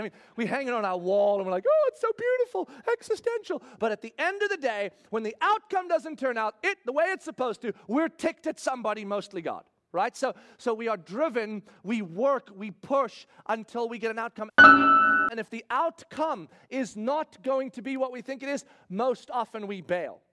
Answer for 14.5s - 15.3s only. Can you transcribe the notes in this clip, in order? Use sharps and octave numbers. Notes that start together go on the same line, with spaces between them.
F#6
E6